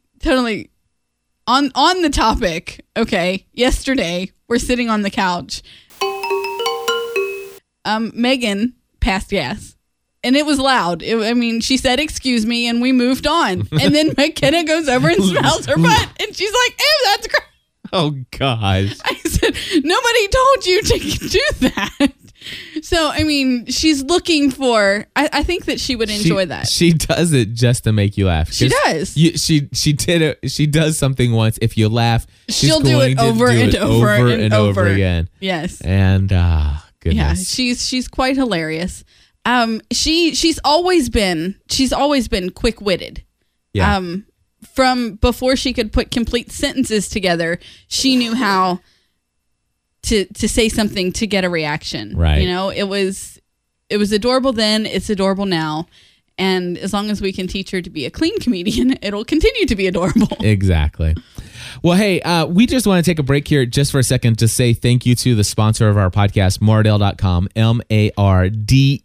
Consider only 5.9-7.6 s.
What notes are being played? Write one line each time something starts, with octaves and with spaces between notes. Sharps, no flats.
G4 G5 C6
A#5
G4
A#5
A#4
G5 C6
A#4 C6 F6
G4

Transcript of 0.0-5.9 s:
totally on on the topic. Okay, yesterday we're sitting on the couch.